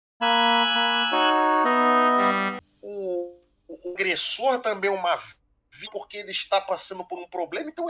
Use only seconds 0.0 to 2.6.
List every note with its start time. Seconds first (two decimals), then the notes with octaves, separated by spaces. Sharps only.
0.21 A#3 G#5 B5 E6 F#6
0.75 A#3 B5
1.12 D#4 F#4 C#5
1.65 B3 D#4 D#5 E5
2.17 G3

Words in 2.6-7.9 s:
o, o agressor também é uma vítima porque ele está passando por um problema, então